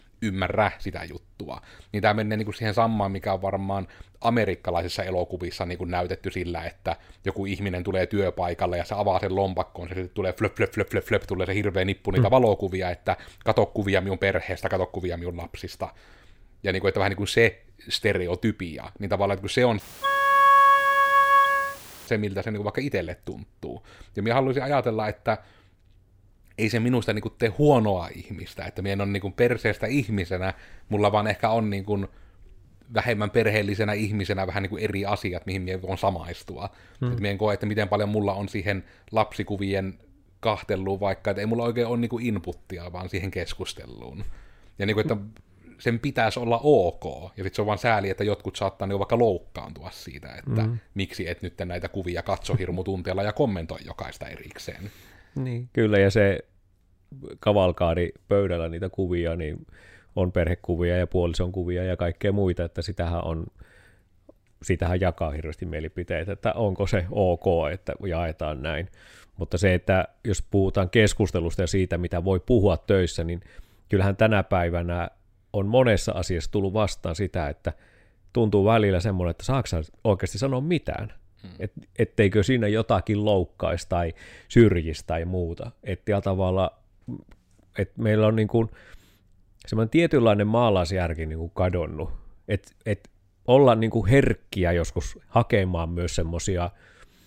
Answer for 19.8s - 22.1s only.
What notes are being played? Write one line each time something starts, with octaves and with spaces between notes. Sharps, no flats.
C#5 C#6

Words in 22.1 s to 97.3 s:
se, miltä se niin vaikka itselle tuntuu. Ja minä haluaisin ajatella, että ei se minusta niin kuin tee huonoa ihmistä, että minä en ole niin kuin perseestä ihmisenä, mulla vaan ehkä on niin kuin vähemmän perheellisenä ihmisenä vähän niin kuin eri asiat, mihin minä voin samaistua. Hmm. Että minä en koe, että miten paljon mulla on siihen lapsikuvien kahteluun vaikka, että ei mulla oikein ole niin kuin inputtia vaan siihen keskusteluun. Ja niin kuin, että sen pitäisi olla ok, ja sitten se on vaan sääli, että jotkut saattaa niin vaikka loukkaantua siitä, että mm. miksi et nyt näitä kuvia katso hirmutunteella ja kommentoi jokaista erikseen. Niin, kyllä, ja se kavalkaadi pöydällä niitä kuvia, niin on perhekuvia ja puolison kuvia ja kaikkea muita, että sitähän on, sitähän jakaa hirveästi mielipiteitä, että onko se ok, että jaetaan näin. Mutta se, että jos puhutaan keskustelusta ja siitä, mitä voi puhua töissä, niin kyllähän tänä päivänä on monessa asiassa tullut vastaan sitä, että tuntuu välillä semmoinen, että saako oikeasti sanoa mitään. Hmm. Et, etteikö siinä jotakin loukkaisi tai syrjisi tai muuta. Että tavalla, että meillä on niin kuin semmoinen tietynlainen maalaisjärki niin kuin kadonnut. Että et olla niin kuin herkkiä joskus hakemaan myös semmoisia